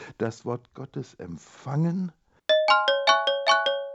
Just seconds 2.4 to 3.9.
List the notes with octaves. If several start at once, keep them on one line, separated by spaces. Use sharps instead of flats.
D#5
G#5 C6 F6
C#5
E5 G#5 C#6 F#6
C#5
E5 G#5 C#6 F#6
C#5